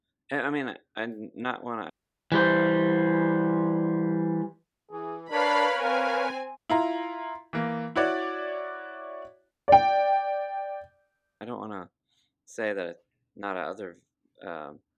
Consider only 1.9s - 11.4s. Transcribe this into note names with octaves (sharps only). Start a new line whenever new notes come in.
E3 G3 C5
E3 G#4
D4 A#4 B4 C#5 F5 B5
C4 F5 G#5
E4 F4 A#5
E3 A#3
E4 F#4 C#5 D5
D5 G5